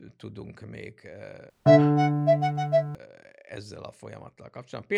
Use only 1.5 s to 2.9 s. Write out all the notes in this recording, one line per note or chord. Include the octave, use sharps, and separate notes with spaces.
D3 E5
F#5
E5
F#5
F#5
E5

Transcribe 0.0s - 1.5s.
tudunk még e,